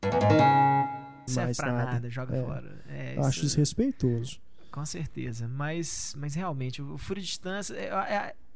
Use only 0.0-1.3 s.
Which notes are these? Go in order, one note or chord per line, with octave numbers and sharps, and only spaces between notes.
G2
E2
G#2
D#3
C#3